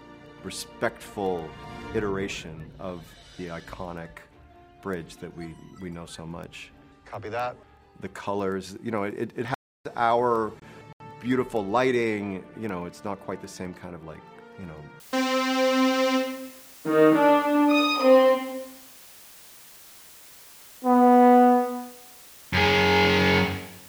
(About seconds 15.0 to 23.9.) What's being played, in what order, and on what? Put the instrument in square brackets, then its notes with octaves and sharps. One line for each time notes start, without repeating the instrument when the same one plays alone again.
[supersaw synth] C4
[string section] D#3
D4
D#6
C4
[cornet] B3
[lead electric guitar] F#2 G#4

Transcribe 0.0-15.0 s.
respectful iteration of the iconic bridge that we, we know so much. Copy that. The colors, you know, it, it has our beautiful lighting. You know, it's not quite the same kind of like, you know,